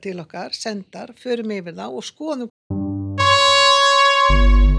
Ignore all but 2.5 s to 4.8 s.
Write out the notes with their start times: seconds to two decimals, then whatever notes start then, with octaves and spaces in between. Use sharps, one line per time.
2.70 G2
3.20 C#5 C6
4.29 G1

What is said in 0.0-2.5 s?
til okkar, sendar, förum yfir það og skoðum